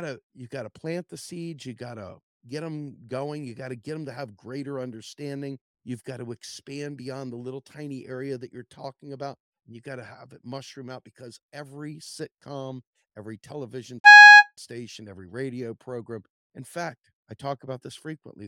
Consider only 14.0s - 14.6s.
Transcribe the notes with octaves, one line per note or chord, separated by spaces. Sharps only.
G#5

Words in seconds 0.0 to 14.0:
to you've got to plant the seeds, you got to get them going, you got to get them to have greater understanding. You've got to expand beyond the little tiny area that you're talking about. And you got to have it mushroom out because every sitcom, every television